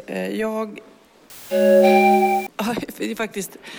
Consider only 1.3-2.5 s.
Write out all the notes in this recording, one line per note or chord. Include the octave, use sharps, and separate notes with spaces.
G#3 F#4 C#5 D#5
G5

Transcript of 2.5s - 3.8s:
Det är faktiskt